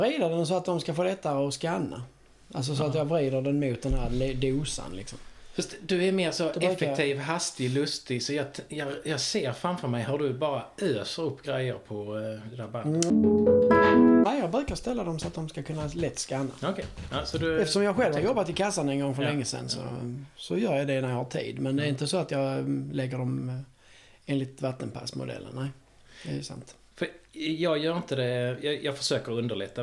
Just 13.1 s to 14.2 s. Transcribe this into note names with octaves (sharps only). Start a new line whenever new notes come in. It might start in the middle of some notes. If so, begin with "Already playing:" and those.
Already playing: A3 D4
G#4
B4
G#3 E4
B3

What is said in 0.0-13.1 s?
vrida den så att de ska få lättare att scanna. Alltså så att jag vrider den mot den här dosan liksom. Fast du är mer så effektiv, hastig, lustig. Så jag, jag, jag ser framför mig hur du bara öser upp grejer på eh, det där bandet.